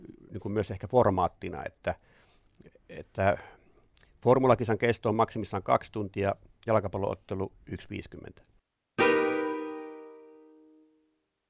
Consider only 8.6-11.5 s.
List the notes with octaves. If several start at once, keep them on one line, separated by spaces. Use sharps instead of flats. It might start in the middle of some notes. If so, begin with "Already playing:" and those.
D#4 G4 A#4 B4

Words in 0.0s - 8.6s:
niin kuin myös ehkä formaattina, että, että formulakisan kesto on maksimissaan kaksi tuntia, jalkapalloottelu 1.50.